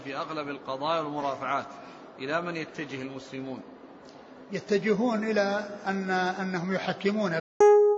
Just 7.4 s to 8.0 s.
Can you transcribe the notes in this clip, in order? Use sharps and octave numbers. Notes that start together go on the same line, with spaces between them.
G#4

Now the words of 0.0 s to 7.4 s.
في أغلب القضايا والمرافعات؟ إلى من يتجه المسلمون؟ يتجهون إلى أن أنهم يحكمون